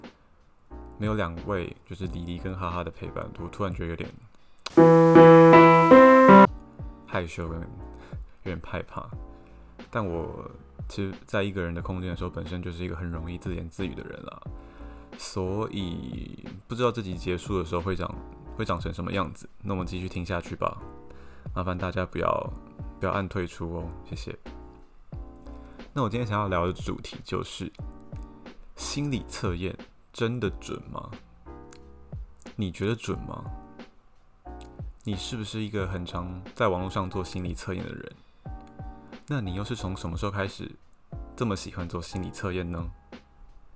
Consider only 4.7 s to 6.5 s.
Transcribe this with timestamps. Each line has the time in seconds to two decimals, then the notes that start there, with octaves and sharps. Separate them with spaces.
4.77 E3
5.15 E3
5.53 E4
5.91 C4
6.28 G3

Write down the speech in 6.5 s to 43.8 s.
害羞跟有点害怕。但我其实，在一个人的空间的时候，本身就是一个很容易自言自语的人啦。所以不知道这集结束的时候会长会长成什么样子，那我们继续听下去吧。麻烦大家不要不要按退出哦，谢谢。那我今天想要聊的主题就是心理测验真的准吗？你觉得准吗？你是不是一个很常在网络上做心理测验的人？那你又是从什么时候开始这么喜欢做心理测验呢？